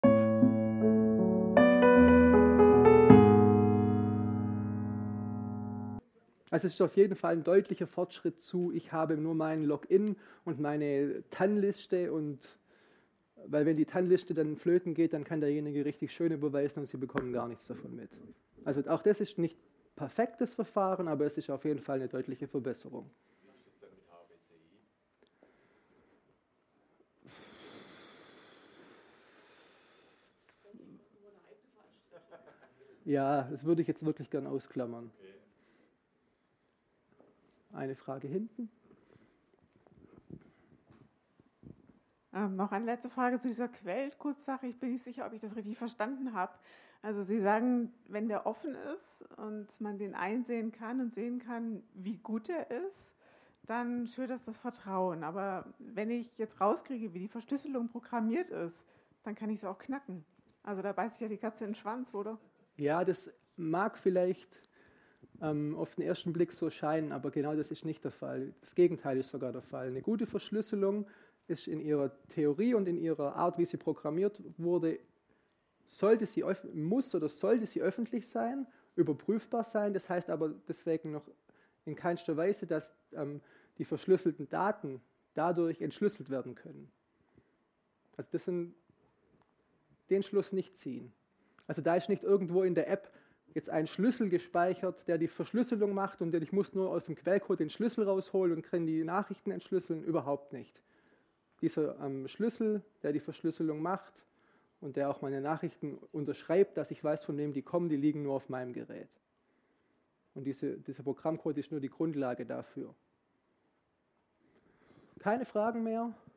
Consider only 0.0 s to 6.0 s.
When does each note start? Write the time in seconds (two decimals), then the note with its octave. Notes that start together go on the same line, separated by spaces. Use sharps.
0.03 A2 C#5
0.42 A2
0.81 A3
1.19 F#3
1.57 B3 D5
1.82 B4
1.95 E2
2.08 B4
2.33 G#3 G#4
2.59 G#4
2.72 B2
2.85 A4
3.10 G#2 G#4